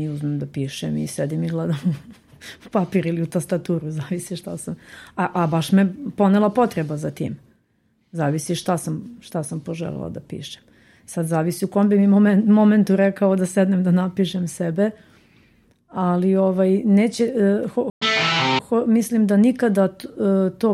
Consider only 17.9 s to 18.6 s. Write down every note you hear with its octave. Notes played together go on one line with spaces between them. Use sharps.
A3
D#3
E3
C3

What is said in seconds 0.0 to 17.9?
i uzmem da pišem i sedim i gledam papir ili u tastaturu, zavisi šta sam. A, a baš me ponela potreba za tim. Zavisi šta sam, šta sam poželjela da pišem. Sad zavisi u kom bi mi moment, momentu rekao da sednem da napišem sebe, ali ovaj neće eh, ho,